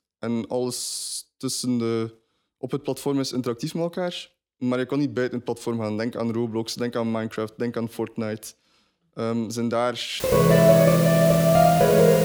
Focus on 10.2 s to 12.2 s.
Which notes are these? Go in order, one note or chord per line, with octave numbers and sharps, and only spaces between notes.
C5
C3 E3 G#3 B4 C#5
D5 E5
C#5 D#5
C5 D5
D5 E5
D5 E5
D#5 F5
A2 E3 G#3 B4 C#5
A#4 C5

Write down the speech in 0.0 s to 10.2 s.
En alles tussen de, op het platform is interactief met elkaar. Maar je kan niet buiten het platform gaan. Denk aan Roblox, denk aan Minecraft, denk aan Fortnite. Um, zijn daar